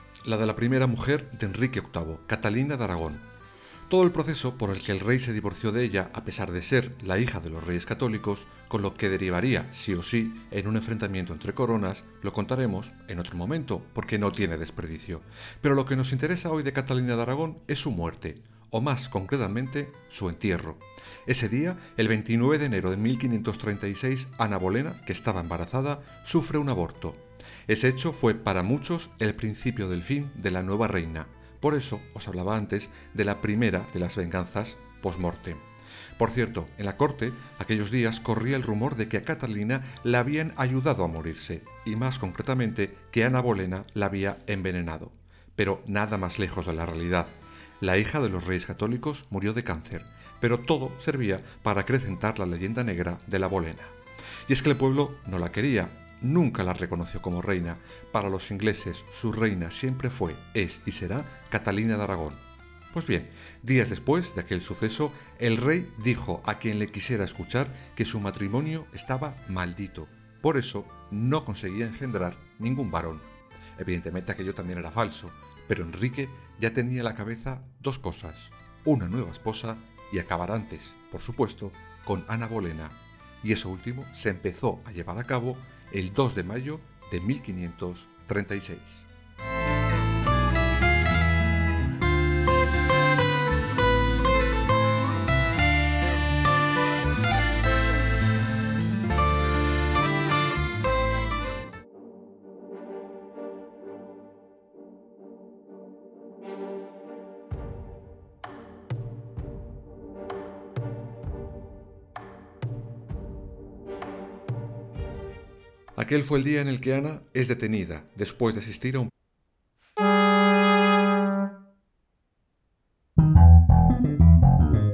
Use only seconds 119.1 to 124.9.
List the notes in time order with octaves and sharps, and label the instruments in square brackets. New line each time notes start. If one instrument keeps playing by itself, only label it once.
[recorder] G3 [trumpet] G#4
[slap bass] D#3
E2
E1
B3
D3
E2
F1
D2
G#2